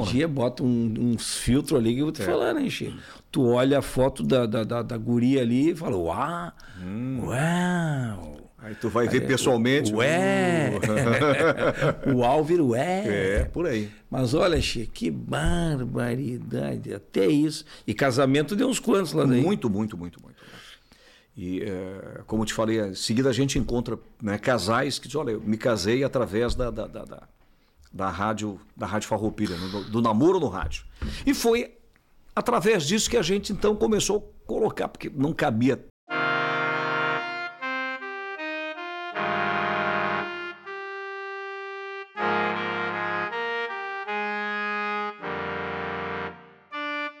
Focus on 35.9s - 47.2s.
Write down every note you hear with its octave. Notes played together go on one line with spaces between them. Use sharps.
C3 D#3 A#3 F4 F5
C4 C5
G4
D#4 D#5
F4
G2 D#3 G#3 F4
G4
G#2 F3 G#3 A#3 G#4
A#3 A#4
G#3 G#4
A#3 A#4
G4
G#3 G#4
F2 D3 G3 A#3
D4 D5